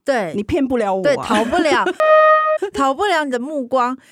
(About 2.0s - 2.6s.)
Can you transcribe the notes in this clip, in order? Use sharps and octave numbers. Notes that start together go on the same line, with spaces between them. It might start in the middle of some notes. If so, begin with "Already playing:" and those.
Already playing: D#5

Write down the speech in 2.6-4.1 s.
逃不了你的目光。